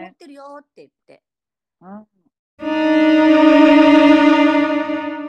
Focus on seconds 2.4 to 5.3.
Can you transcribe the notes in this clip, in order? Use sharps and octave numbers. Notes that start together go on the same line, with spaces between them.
D4 D#4